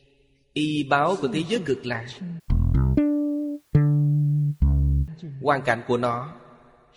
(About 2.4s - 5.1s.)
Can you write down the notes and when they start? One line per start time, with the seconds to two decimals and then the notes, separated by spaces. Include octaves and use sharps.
2.50 E1
2.74 C2
2.97 D4
3.75 D3
4.62 C#2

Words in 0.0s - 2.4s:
Y báo của thế giới cực lạc